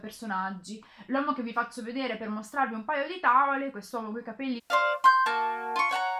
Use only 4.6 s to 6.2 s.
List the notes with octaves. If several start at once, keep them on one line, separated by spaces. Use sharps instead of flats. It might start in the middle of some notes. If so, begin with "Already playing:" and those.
C5 D5 F5
C6 G6
A#3 F#4 A5
F4 C#6
C#5 F#5 A5 A#5